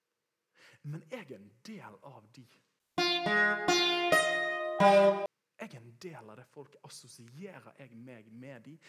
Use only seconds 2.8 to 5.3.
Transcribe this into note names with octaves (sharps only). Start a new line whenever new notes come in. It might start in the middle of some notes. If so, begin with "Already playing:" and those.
F4
G#3
F4
D#5
G3